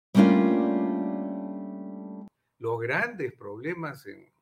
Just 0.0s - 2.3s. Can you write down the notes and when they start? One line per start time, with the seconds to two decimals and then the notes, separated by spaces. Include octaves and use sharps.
0.14 G3 A3 A#3 C#4 D4 F4